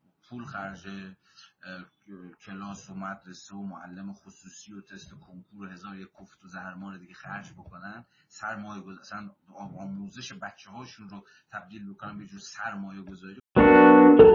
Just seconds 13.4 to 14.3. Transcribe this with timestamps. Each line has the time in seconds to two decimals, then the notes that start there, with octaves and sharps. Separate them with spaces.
13.56 F#3 B3 D4 F#4 A#4
14.19 F#3 A4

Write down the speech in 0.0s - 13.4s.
پول خرج کلاس و مدرسه و معلم خصوصی و تست کنکور و هزار یک کفت و زهرمار دیگه خرج بکنن. سرمایه گذاری آموزش بچه هاشون رو تبدیل بکنن به جور سرمایه گذاری.